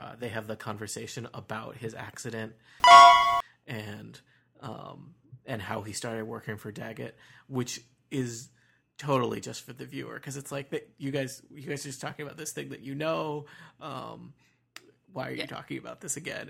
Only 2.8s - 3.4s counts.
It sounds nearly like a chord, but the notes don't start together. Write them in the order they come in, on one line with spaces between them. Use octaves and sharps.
B5 F5 C#6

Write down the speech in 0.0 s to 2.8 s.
uh, they have the conversation about his accident